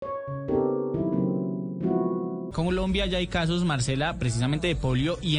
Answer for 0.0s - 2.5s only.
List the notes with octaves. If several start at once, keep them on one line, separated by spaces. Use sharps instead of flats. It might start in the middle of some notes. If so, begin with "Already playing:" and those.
C#5
C#3
B3 C4 D#4 G4 A4 A#4
D#3 F#3 E4
C#3 F#3 A#3 C4
F3 G#3 B3 C4 E4 F#4